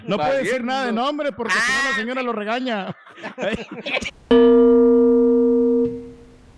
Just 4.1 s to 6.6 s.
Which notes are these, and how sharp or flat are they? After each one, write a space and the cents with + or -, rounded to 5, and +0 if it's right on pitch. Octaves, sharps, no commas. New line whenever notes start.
B3 +40 A#4 +0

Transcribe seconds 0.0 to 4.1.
No puede decir Valiendo. nada de nombre porque si no Ah. la señora lo regaña.